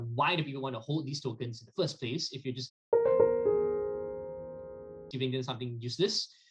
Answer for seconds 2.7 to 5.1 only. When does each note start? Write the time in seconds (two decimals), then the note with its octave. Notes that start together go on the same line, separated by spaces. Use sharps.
2.93 A#4
3.05 C5
3.20 A#4
3.45 G#4